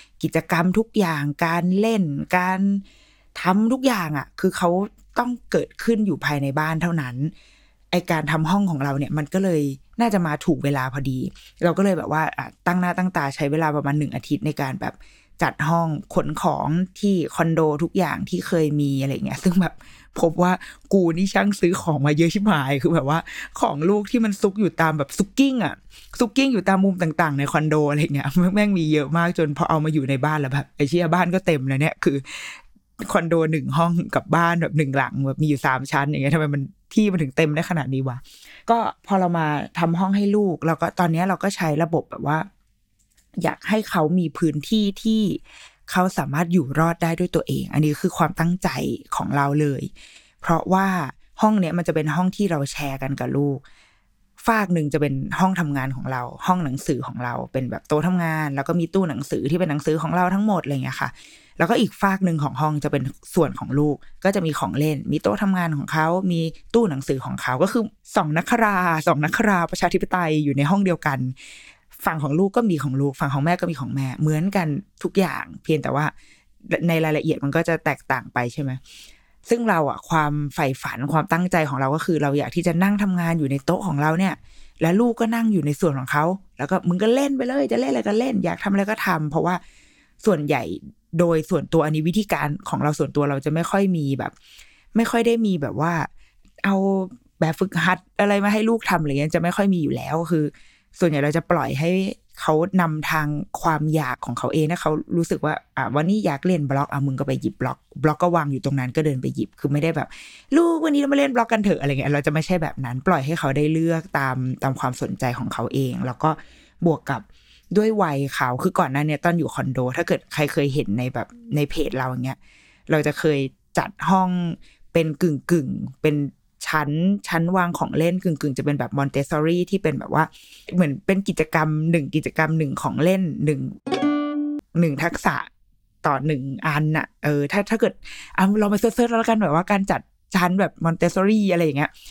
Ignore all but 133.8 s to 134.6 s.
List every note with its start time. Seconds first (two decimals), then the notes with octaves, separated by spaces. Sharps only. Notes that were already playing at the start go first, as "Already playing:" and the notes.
133.86 C#4
133.92 F#4
133.97 C#5
134.02 D4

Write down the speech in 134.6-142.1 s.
หนึ่งทักษะต่อหนึ่งอันน่ะเออถ้าถ้าเกิด เอาเราไป search แล้วกันแบบว่าการจัด ชั้นแบบ Montessori อะไรอย่างเงี้ย